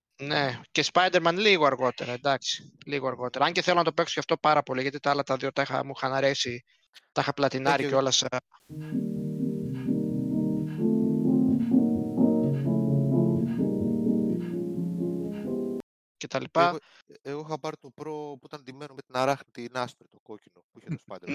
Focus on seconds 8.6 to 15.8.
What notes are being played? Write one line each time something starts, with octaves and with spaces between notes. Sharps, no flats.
D#3
G3 A#3
D#3
G3 A#3
C3
D#3 G3 A#3 D#4
C3
D#3 G3 A#3 D#4
D#3
F#3 A3 C4 F4
D#3
F#3 A3 C4 F4
A#2
F#3 A#3 D#4 F#4
A#2
F#3 A#3 D#4 F#4
C#3
F3 A3 C#4 E4
C#3
F3 A3 C#4 E4
A#2
G3 A#3 D#4 G#4
A#2
G3 A#3 D#4 G#4
F3
G#3 C#4 F4
F3
G#3 C#4 F4
G#3
B3 E4 G4 C5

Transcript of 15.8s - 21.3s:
και τα λοιπά. Εγώ, εγώ είχα πάρει το Pro που ήταν ντυμένο με την αράχνη την άσπρη, το κόκκινο που είχε το Spider-Man.